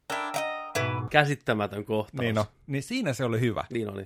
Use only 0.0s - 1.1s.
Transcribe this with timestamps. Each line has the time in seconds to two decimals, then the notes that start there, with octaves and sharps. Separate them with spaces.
0.10 D4 E4 A#4 G5 E6
0.34 D#5 E5 A#5
0.75 G#2 B2 E4 B4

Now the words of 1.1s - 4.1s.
käsittämätön kohtaus. Niin, no. niin siinä se oli hyvä. Niin oli.